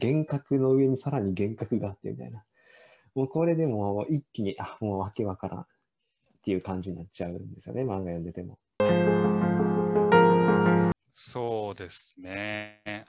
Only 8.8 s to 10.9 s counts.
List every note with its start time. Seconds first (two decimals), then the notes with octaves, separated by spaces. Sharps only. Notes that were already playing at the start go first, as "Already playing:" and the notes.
Already playing: G#2 C5
8.89 F3
9.07 G#3
9.24 G#2
9.42 F3
9.59 G#2
9.77 G#3
9.95 G#3
10.12 F3 A#4
10.30 F3
10.48 G#2
10.66 F3